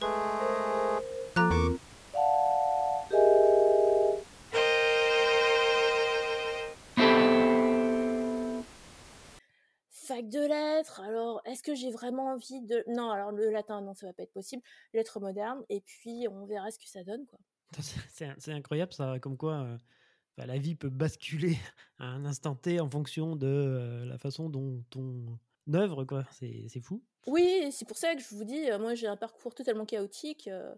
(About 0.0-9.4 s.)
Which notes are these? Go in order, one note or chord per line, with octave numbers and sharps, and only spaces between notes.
G#3 A3 G#4 B4
A#4 C5
F3 A#3 A4 A#5 D6 F#6
E2 C4 F4 A#4 C#6 D6
D5 F5 F#5 A5
G4 G#4 A#4 D#5 E5 G#5
A#4 C5 D#5 G5
B3 C4 E4 G4 A4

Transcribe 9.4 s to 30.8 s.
fac de lettres. Alors, est-ce que j'ai vraiment envie de Non, alors le latin, non, ça va pas être possible. Lettres modernes. Et puis, on verra ce que ça donne, quoi. C'est incroyable ça, comme quoi euh, la vie peut basculer à un instant T en fonction de euh, la façon dont on œuvre, quoi. C'est fou. Oui, c'est pour ça que je vous dis, euh, moi j'ai un parcours totalement chaotique,